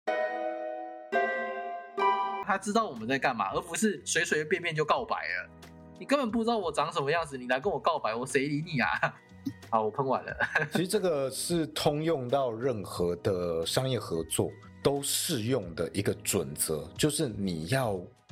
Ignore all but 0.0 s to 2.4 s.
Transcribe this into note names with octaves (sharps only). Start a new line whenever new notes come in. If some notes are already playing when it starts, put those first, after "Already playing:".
E4 B4 D#5 F#5
G4 C5 F5
G4 G5 B5